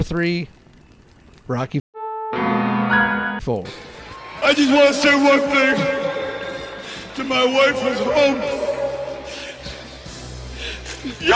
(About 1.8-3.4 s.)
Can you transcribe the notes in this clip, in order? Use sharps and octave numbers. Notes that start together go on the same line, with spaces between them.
A4
F2 B2 G#3 A#3 B3
A#5 B5 F6 F#6 G#6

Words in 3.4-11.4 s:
Four. I just want to say one thing to my wife who's home. Yo,